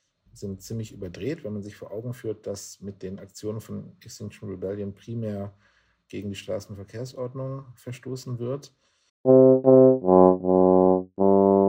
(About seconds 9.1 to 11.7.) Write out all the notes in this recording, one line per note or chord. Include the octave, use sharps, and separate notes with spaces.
C3
C3
F#2
F#2
G2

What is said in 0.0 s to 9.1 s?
sind ziemlich überdreht, wenn man sich vor Augen führt, dass mit den Aktionen von Extinction Rebellion primär gegen die Straßenverkehrsordnung verstoßen wird.